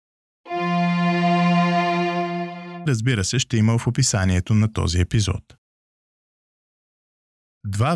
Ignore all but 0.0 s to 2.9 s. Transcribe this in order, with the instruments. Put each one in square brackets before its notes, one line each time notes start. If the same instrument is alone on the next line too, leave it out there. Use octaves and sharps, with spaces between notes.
[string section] F3 F4